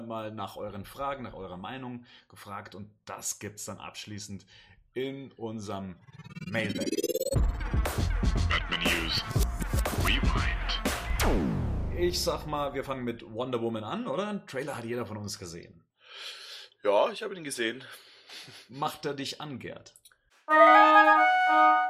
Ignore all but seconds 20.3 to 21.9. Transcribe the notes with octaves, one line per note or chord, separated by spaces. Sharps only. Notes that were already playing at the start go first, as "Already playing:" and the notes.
D#4 D#5
E5
F#5
G#5
A5
G#5
G#5
F#5
D#4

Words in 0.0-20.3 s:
mal nach euren Fragen, nach eurer Meinung gefragt. Und das gibt's dann abschließend in unserem Mailbag. Batman News. Rewind. Ich sag mal, wir fangen mit Wonder Woman an, oder? Ein Trailer hat jeder von uns gesehen. Ja, ich habe ihn gesehen. Macht er dich an, Gerd?